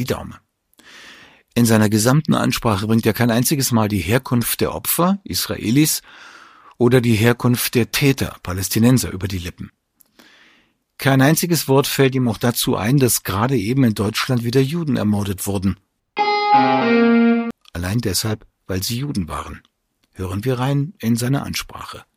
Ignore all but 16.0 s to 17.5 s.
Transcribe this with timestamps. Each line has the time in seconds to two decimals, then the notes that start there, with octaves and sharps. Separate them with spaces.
16.19 G#4
16.54 C3
16.81 A#3